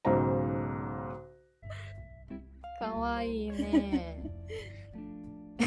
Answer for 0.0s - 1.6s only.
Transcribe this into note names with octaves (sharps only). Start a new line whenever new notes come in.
B1 G#2 C#3 C5 A#5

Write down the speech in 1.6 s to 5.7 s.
かわいいね。